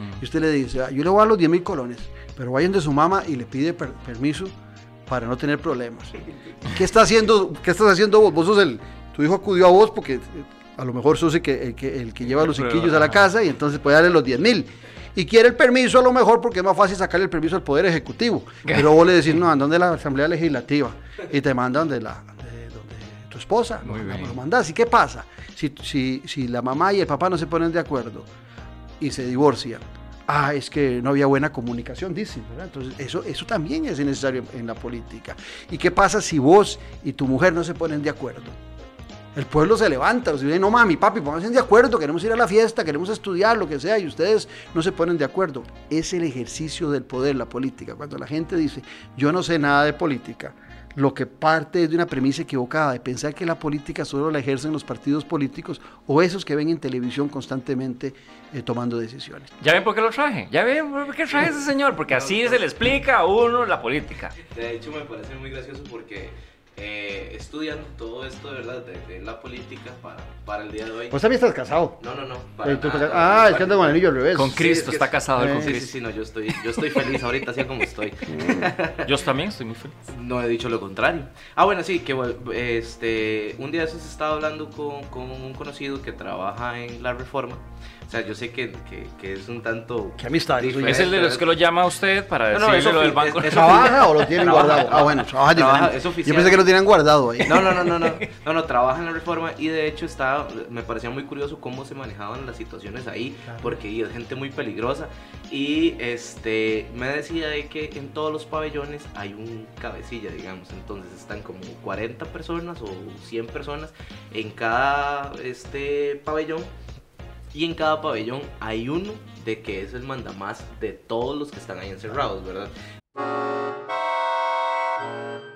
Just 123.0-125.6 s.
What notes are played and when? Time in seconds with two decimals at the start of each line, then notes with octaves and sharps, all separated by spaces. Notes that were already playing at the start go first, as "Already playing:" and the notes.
123.17 A#2 C#3 C#4 D4 F#4 G#4
123.89 D#4 C5 E5 F#5 C#6
124.99 A#2 C#3 G6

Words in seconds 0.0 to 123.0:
Y usted le dice, "Ah, yo le voy a dar los 10 mil colones, pero vayan de su mamá y le pide per- permiso para no tener problemas. ¿Qué, está haciendo, ¿Qué estás haciendo vos? Vos sos el, tu hijo acudió a vos porque a lo mejor sos el que, el que, el que lleva los chiquillos a la casa y entonces puede darle los 10 mil. Y quiere el permiso a lo mejor porque es más fácil sacarle el permiso al Poder Ejecutivo. Pero vos le decís, no, andan de la Asamblea Legislativa y te mandan de la de donde tu esposa. Muy lo, bien. lo mandás. ¿Y qué pasa? Si, si, si la mamá y el papá no se ponen de acuerdo y se divorcian, ah, es que no había buena comunicación, dicen, ¿verdad? Entonces, eso, eso también es necesario en la política. ¿Y qué pasa si vos y tu mujer no se ponen de acuerdo? El pueblo se levanta, los dice, no mami, papi, pónganse de acuerdo, queremos ir a la fiesta, queremos estudiar, lo que sea, y ustedes no se ponen de acuerdo. Es el ejercicio del poder, la política. Cuando la gente dice, yo no sé nada de política, lo que parte es de una premisa equivocada, de pensar que la política solo la ejercen los partidos políticos o esos que ven en televisión constantemente eh, tomando decisiones. ¿Ya ven por qué lo traje? ¿Ya ven por qué traje a ese señor? Porque así se le explica a uno la política. De hecho, me parece muy gracioso porque eh, estudiando todo esto, de verdad, de, de la política para, para el día de hoy. Vos también estás casado. No, no, no. Eh, para te nada, ah, no, es que anda con el anillo al revés. Con Sí, Cristo, es que está es- casado él con eh, Sí, sí, Cristo. sí, no, yo estoy, yo estoy feliz ahorita, así como estoy. Yo también estoy muy feliz. No he dicho lo contrario. Ah, bueno, sí, que bueno, este, un día esos estaba hablando con, con un conocido que trabaja en la reforma. O sea, yo sé que, que, que es un tanto... Qué amistad, Es el de los que lo llama a usted para No, no, decirle eso lo del banco. es- ¿Trabaja o lo tiene guardado? Ah, bueno, trabaja Trabaja, es Yo oficial. pensé que lo tienen guardado ahí. No, no, no, no, no, no, no, trabaja en la reforma y de hecho está, me parecía muy curioso cómo se manejaban las situaciones ahí, porque es gente muy peligrosa. Y este, me decía de que en todos los pabellones hay un cabecilla, digamos, entonces están como 40 personas o 100 personas en cada este pabellón y en cada pabellón hay uno de que es el mandamás de todos los que están ahí encerrados, ¿verdad?